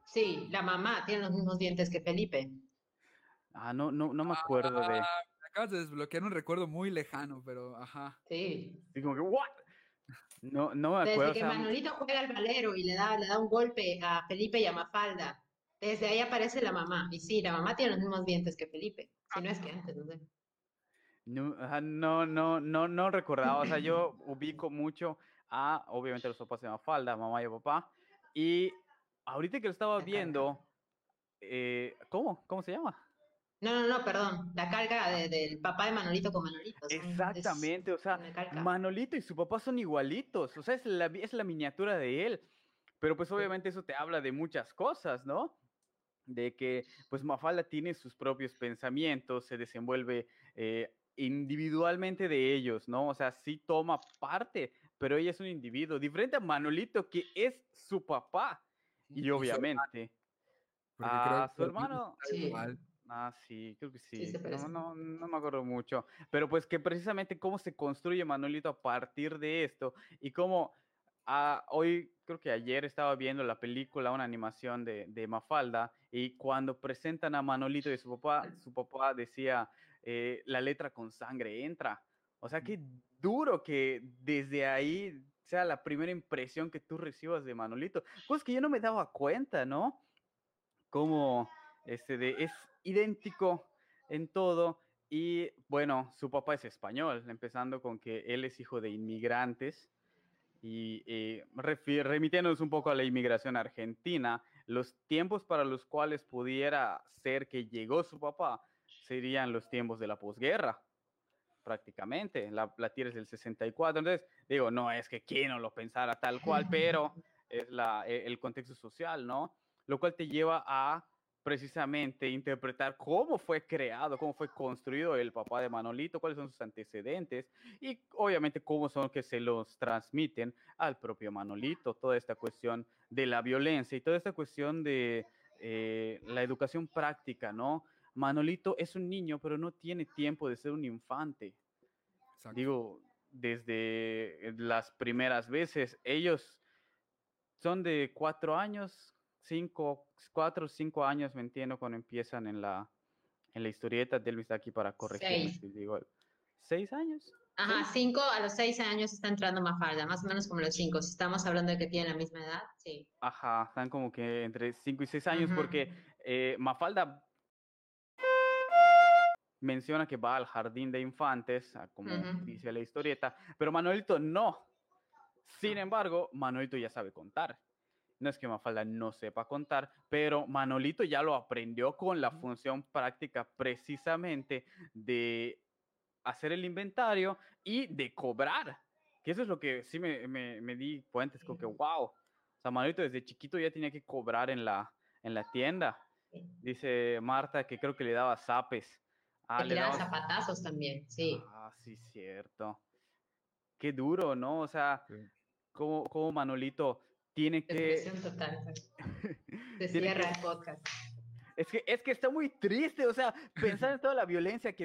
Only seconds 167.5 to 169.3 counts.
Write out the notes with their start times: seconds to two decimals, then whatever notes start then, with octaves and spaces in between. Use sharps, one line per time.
168.21 C5
168.71 F5